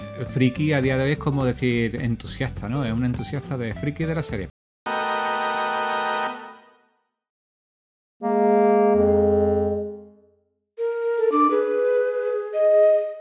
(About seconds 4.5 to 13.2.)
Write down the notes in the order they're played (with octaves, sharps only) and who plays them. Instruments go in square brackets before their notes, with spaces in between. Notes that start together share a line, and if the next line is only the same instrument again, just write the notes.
[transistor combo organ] A3 B3 F#4 A#4 D#5 G5
[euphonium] G#3 [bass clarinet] A#3
[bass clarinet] F2
[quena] A#4
[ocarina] A4
[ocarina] D4 [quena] D6
[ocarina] G#4 [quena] B4
[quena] D#5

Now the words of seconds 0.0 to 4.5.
friki a día de hoy es como decir entusiasta, ¿no? Es un entusiasta de friki de la serie.